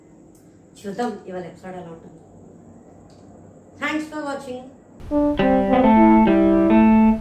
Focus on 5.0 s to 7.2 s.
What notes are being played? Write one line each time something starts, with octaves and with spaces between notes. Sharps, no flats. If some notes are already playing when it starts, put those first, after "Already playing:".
D4
G3 C4
B3 C4
A3
E4
G3 E4
A3